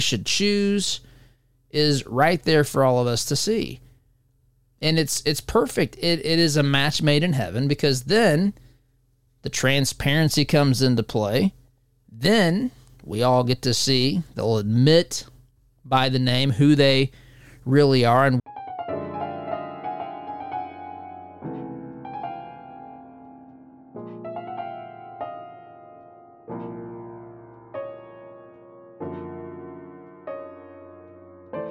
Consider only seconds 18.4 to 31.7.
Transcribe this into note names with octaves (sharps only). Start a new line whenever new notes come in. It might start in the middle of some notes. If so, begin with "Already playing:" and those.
G#5
G5
F#5
F5
F#2 D3 F3 G#3 D5 E5
G#5
F5 G5
E5
D#5 F5
F#5 G#5
F5 G5
G#5
G5
F#5 G#5
C#2 C3 E3 A3
G5
G#5
F5 G5
A#2 F3 G#3
E5
F5
F#5
F5 G5
D#5 F5
C2 A#2 F3 A#3
C#5 D#5
F#2 D3 F3 A#3
C#5 D#5
E3 A3 C5 D5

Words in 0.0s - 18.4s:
should choose is right there for all of us to see. And it's it's perfect. It it is a match made in heaven because then the transparency comes into play. Then we all get to see, they'll admit by the name who they really are and